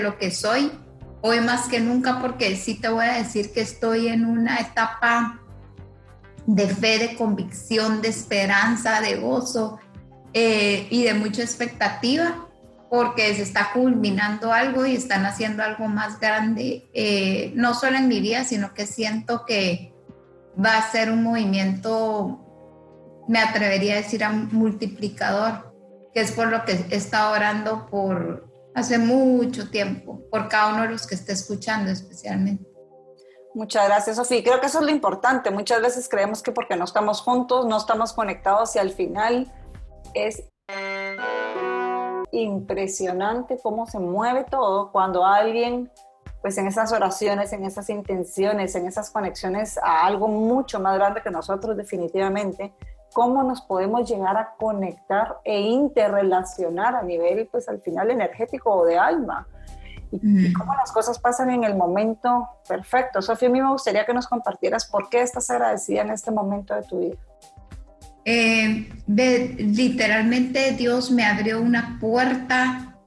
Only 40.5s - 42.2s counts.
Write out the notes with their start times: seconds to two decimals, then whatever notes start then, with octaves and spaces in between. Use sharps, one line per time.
40.69 G3 C7
41.18 A2 B3 F#6
41.55 F#3 B3 F#4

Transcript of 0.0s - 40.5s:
lo que soy. Hoy más que nunca porque sí te voy a decir que estoy en una etapa de fe, de convicción, de esperanza, de gozo eh, y de mucha expectativa porque se está culminando algo y están haciendo algo más grande, eh, no solo en mi vida, sino que siento que, va a ser un movimiento, me atrevería a decir, a multiplicador, que es por lo que he estado orando por hace mucho tiempo, por cada uno de los que esté escuchando especialmente. Muchas gracias, Sofía. Creo que eso es lo importante. Muchas veces creemos que porque no estamos juntos, no estamos conectados y al final es